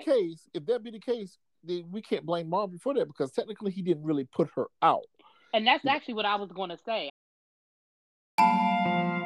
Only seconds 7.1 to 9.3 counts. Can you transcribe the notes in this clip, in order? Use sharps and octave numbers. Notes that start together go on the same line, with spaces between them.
F#3 G3 A#3 F5 A5 B5
F3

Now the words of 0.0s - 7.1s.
the case, if that be the case, then we can't blame Marvin for that because technically he didn't really put her out. And that's Yeah. actually what I was going to say.